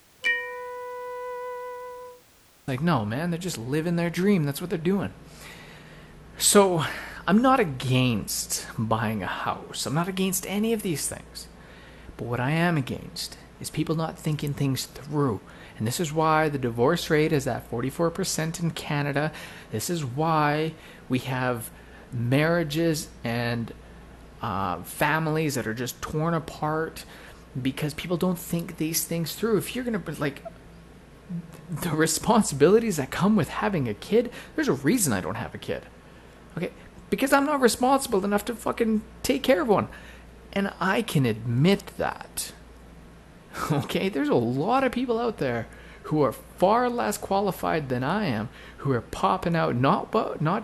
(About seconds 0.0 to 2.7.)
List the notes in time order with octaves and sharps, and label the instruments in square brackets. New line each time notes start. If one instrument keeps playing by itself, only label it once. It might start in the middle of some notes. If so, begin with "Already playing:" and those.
[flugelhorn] B4 [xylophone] A#6 D7 F#7